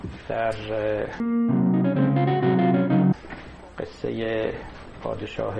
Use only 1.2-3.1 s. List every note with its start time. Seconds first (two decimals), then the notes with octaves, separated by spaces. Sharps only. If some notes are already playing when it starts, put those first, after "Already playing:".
Already playing: A#3
1.49 C3 D#3 F#3
1.74 D#4
1.84 C#4
1.95 C#3 G#3 C4
2.16 F4
2.27 F#4
2.42 C3 F#3 F#4
2.59 F4
2.74 C#4
2.90 C#3 F#3 D#4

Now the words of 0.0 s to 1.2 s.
در